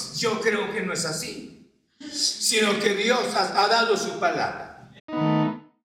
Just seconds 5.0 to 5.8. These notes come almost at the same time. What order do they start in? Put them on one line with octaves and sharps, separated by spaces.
D#4 B3 D#3 A3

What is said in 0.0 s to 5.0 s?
Yo creo que no es así sino que Dios ha, dado su palabra.